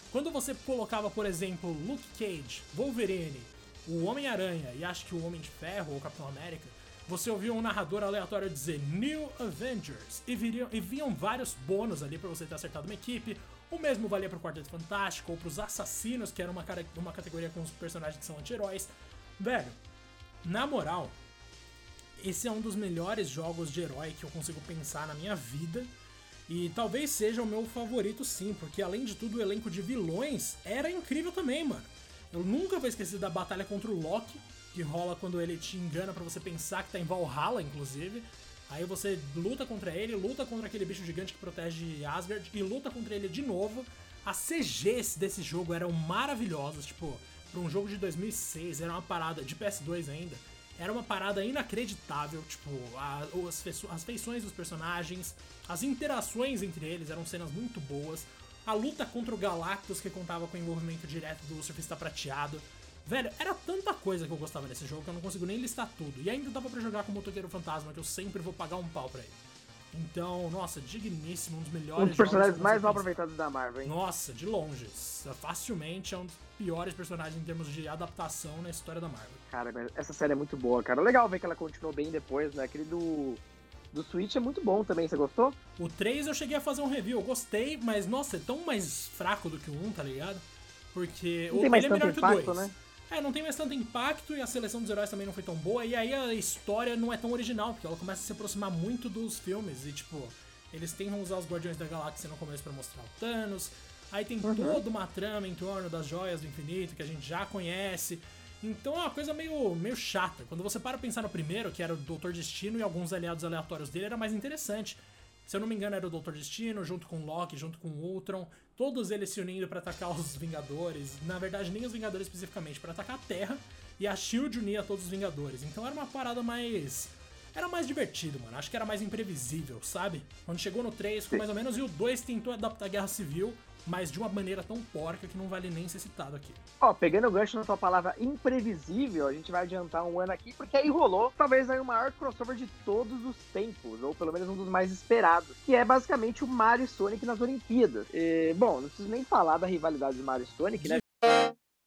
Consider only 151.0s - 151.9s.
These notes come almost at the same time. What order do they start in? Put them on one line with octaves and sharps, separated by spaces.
A#3 D#3 C4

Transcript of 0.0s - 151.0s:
Quando você colocava, por exemplo, Luke Cage, Wolverine, o Homem-Aranha e acho que o Homem de Ferro ou Capitão América, você ouvia um narrador aleatório dizer New Avengers e, viriam, e vinham vários bônus ali pra você ter acertado uma equipe. O mesmo valia pro Quarteto Fantástico ou pros Assassinos, que era uma, uma categoria com os personagens que são anti-heróis. Velho, na moral, esse é um dos melhores jogos de herói que eu consigo pensar na minha vida. E talvez seja o meu favorito sim, porque além de tudo o elenco de vilões era incrível também, mano. Eu nunca vou esquecer da batalha contra o Loki, que rola quando ele te engana pra você pensar que tá em Valhalla, inclusive. Aí você luta contra ele, luta contra aquele bicho gigante que protege Asgard e luta contra ele de novo. As CGs desse jogo eram maravilhosas, tipo, pra um jogo de 2006, era uma parada de PS2 ainda. Era uma parada inacreditável, tipo, a- as, as feições dos personagens, as interações entre eles eram cenas muito boas. A luta contra o Galactus, que contava com o envolvimento direto do surfista prateado. Velho, era tanta coisa que eu gostava desse jogo que eu não consigo nem listar tudo. E ainda dava pra jogar com o Motoqueiro Fantasma, que eu sempre vou pagar um pau pra ele. Então, nossa, digníssimo, um dos melhores Um dos personagens mais mal aproveitados da Marvel, hein? Nossa, de longe. Facilmente é um dos piores personagens em termos de adaptação na história da Marvel. Cara, essa série é muito boa, cara. Legal ver que ela continuou bem depois, né? Aquele do. Do Switch é muito bom também, você gostou? O 3 eu cheguei a fazer um review, eu gostei, mas nossa, é tão mais fraco do que o 1, tá ligado? Porque Não o tem mais ele é melhor impacto, que o 2. né? É, não tem mais tanto impacto e a seleção dos heróis também não foi tão boa. E aí a história não é tão original, porque ela começa a se aproximar muito dos filmes. E tipo, eles tentam usar os Guardiões da Galáxia no começo pra mostrar o Thanos. Aí tem Uhum. toda uma trama em torno das joias do infinito que a gente já conhece. Então é uma coisa meio, meio chata. Quando você para pensar no primeiro, que era o Doutor Destino e alguns aliados aleatórios dele, era mais interessante. Se eu não me engano, era o Doutor Destino, junto com o Loki, junto com o Ultron. Todos eles se unindo para atacar os Vingadores. Na verdade, nem os Vingadores especificamente, para atacar a Terra. E a Shield unia todos os Vingadores. Então era uma parada mais. Era mais divertido, mano. Acho que era mais imprevisível, sabe? Quando chegou no 3, ficou mais ou menos. E o 2 tentou adaptar a Guerra Civil mas de uma maneira tão porca que não vale nem ser citado aqui. Ó, pegando o gancho na sua palavra imprevisível, a gente vai adiantar um ano aqui, porque aí rolou talvez aí o maior crossover de todos os tempos, ou pelo menos um dos mais esperados, que é basicamente o Mario e Sonic nas Olimpíadas. E, bom, não preciso nem falar da rivalidade do Mario e Sonic, né?